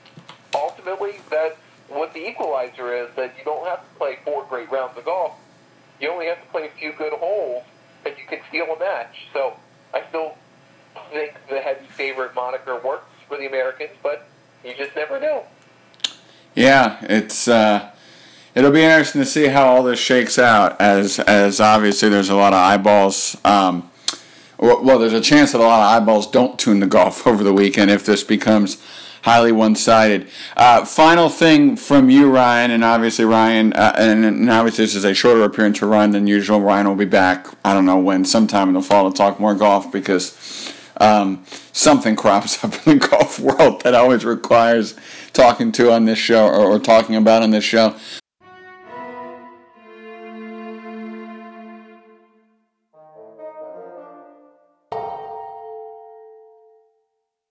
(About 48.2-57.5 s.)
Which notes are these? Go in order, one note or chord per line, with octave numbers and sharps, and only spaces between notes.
F#4
B3 F4 A#4 B4 E5
A3 F4
D#3
A2
D#4
F#2
F3
D4
A4 F5 G5 A#5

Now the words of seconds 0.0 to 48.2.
ultimately that's what the equalizer is. That you don't have to play four great rounds of golf. You only have to play a few good holes that you can steal a match. So I still think the heavy favorite moniker works for the Americans, but you just never know. Yeah, it's uh, it'll be interesting to see how all this shakes out. As as obviously there's a lot of eyeballs. Um, well, there's a chance that a lot of eyeballs don't tune to golf over the weekend if this becomes highly one-sided. Uh, final thing from you, Ryan, and obviously Ryan, uh, and, and obviously this is a shorter appearance for Ryan than usual. Ryan will be back. I don't know when, sometime in the fall to talk more golf because um, something crops up in the golf world that always requires talking to on this show or, or talking about on this show.